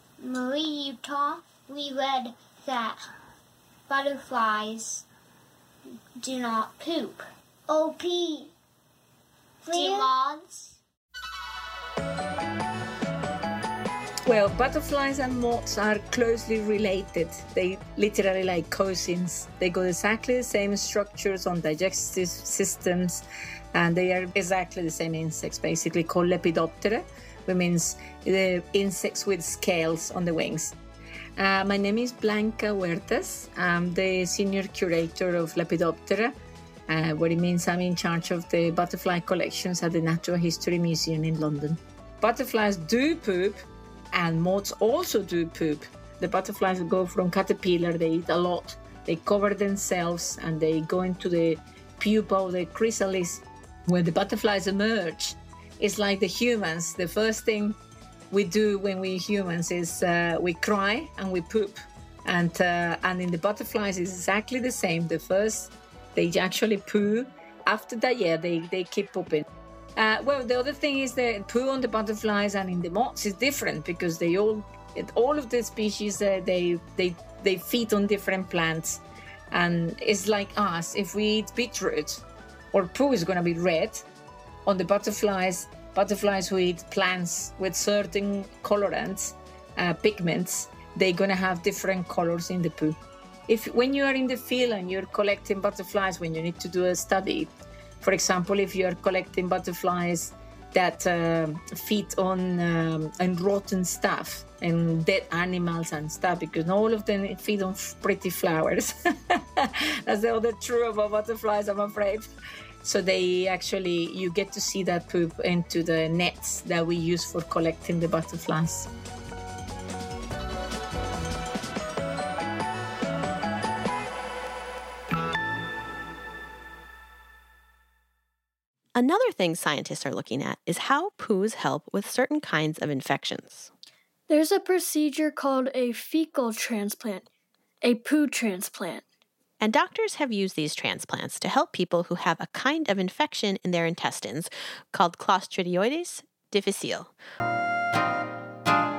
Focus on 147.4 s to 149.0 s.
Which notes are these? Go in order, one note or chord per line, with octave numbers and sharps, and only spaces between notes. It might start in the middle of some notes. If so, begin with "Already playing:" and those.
Already playing: A#2 G3 C4 D#4 F5
A#2 G3 C4 D#4
A#2 G#3 D4 G#4 F5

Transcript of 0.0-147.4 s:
Murray, Utah. We read that butterflies do not poop. OP. Moths? Well, butterflies and moths are closely related. They literally like cousins. They got exactly the same structures on digestive systems, and they are exactly the same insects, basically called Lepidoptera, which means the insects with scales on the wings. Uh, my name is Blanca Huertas. I'm the senior curator of Lepidoptera, uh, what it means I'm in charge of the butterfly collections at the Natural History Museum in London. Butterflies do poop, and moths also do poop. The butterflies go from caterpillar, they eat a lot. They cover themselves and they go into the pupa of the chrysalis where the butterflies emerge. It's like the humans. The first thing we do when we humans is uh, we cry and we poop. And, uh, and in the butterflies, it's exactly the same. The first, they actually poo. After that, yeah, they, they keep pooping. Uh, well, the other thing is that poo on the butterflies and in the moths is different because they all, all of the species, uh, they they they feed on different plants, and it's like us. If we eat beetroot, or poo is going to be red. On the butterflies, butterflies who eat plants with certain colorants, uh, pigments, they're to have different colors in the poo. If when you are in the field and you're collecting butterflies, when you need to do a study, for example, if you are collecting butterflies that uh, feed on um, and rotten stuff and dead animals and stuff, because all of them feed on pretty flowers. That's the other true about butterflies, I'm afraid. So they actually, you get to see that poop into the nets that we use for collecting the butterflies. Another thing scientists are looking at is how poos help with certain kinds of infections. There's a procedure called a fecal transplant, a poo transplant. And doctors have used these transplants to help people who have a kind of infection in their intestines called Clostridioides difficile,